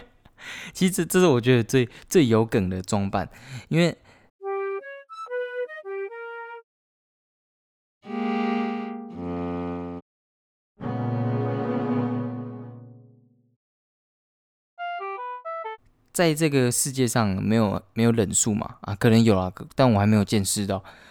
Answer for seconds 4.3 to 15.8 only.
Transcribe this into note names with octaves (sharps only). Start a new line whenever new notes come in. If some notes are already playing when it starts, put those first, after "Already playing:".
G4
C#5
E6
B4
D#5
G4
A#4
G#3 A#3 G4
F2
A#2 C#3 G#3 B3
F5
G4
B4
E5
A4